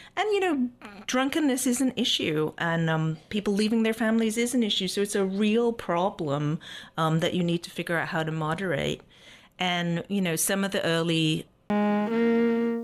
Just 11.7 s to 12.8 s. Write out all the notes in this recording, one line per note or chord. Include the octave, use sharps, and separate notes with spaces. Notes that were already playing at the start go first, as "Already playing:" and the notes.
Already playing: G#3
A#3